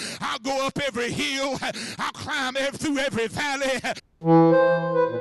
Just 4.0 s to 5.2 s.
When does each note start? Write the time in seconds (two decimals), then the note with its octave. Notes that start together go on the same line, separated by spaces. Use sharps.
4.24 E3
4.51 C5
4.94 B4
5.07 A#2